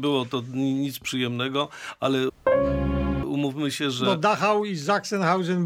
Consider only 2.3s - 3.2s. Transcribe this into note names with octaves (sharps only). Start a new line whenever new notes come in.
C5
C#2 C3 G3 C#4 F4 C#5